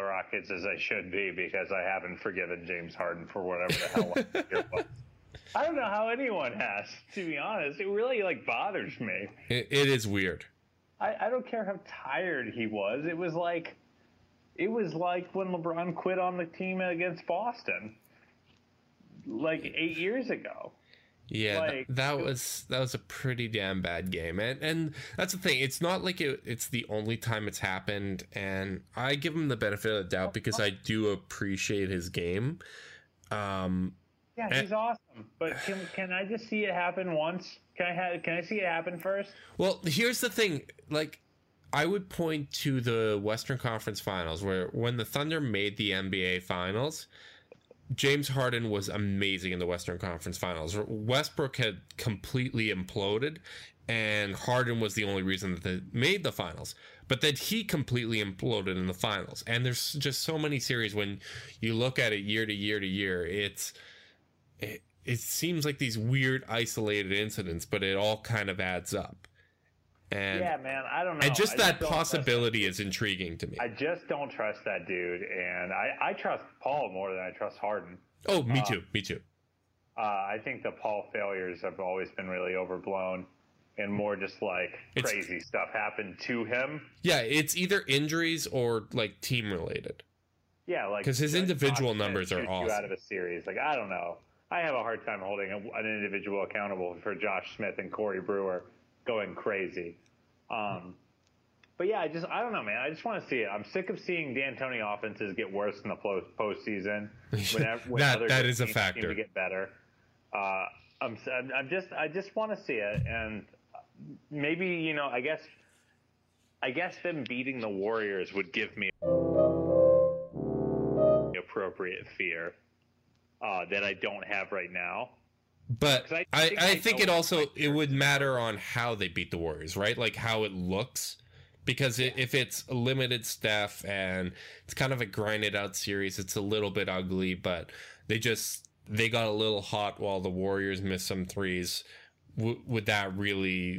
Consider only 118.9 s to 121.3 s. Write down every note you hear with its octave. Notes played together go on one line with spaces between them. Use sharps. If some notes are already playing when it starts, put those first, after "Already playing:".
F2 C3 E3 C5 D5
C#5 D#5
C5 D5
D2 C3 E3
C#5 D#5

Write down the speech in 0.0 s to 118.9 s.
Rockets as I should be because I haven't forgiven James Harden for whatever the hell last was. I don't know how anyone has, to be honest. It really like bothers me. It, it is weird. I, I don't care how tired he was. It was like, it was like when LeBron quit on the team against Boston, like eight years ago. Yeah, th- Like- that was that was a pretty damn bad game, and and that's the thing. It's not like it, it's the only time it's happened, and I give him the benefit of the doubt because I do appreciate his game. Um, Yeah, Eh. he's awesome. But can can I just see it happen once? Can I have, can I see it happen first? Well, here's the thing. Like, I would point to the Western Conference Finals, where when the Thunder made the NBA Finals, James Harden was amazing in the Western Conference Finals. Westbrook had completely imploded, and Harden was the only reason that they made the finals. But then he completely imploded in the finals. And there's just so many series when you look at it year to year to year, it's it, it seems like these weird isolated incidents, but it all kind of adds up. And yeah, man, I don't know. and just I that don't possibility is intriguing to me. I just don't trust that dude, and I, I trust Paul more than I trust Harden. oh, me too. Me too. Uh, I think the Paul failures have always been really overblown, and more just like It's- crazy stuff happened to him. Yeah, it's either injuries or like team related. Yeah, like because his like individual numbers are awesome. Out of a series, like I don't know. I have a hard time holding a, an individual accountable for Josh Smith and Corey Brewer going crazy. Um, but yeah, I just I don't know, man. I just want to see it. I'm sick of seeing D'Antoni offenses get worse in the post postseason. Whenever, when That- that a teams seem factor. To get better. Uh, I'm I'm I'm just I just want to see it, and maybe you know I guess I guess them beating the Warriors would give me